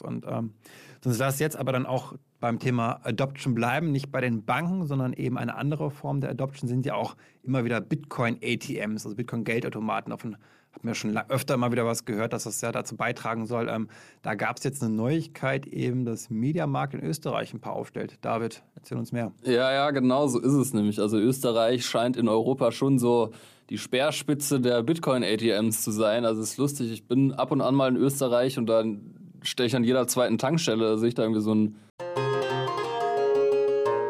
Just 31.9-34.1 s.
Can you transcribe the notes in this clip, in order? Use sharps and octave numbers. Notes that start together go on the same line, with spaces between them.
F3
C3 G#4
F3
G4
C3
D#3 F4
G#4
A#3 G4
D#3 G#4
C#4
C#4
C#4
C#4
A#2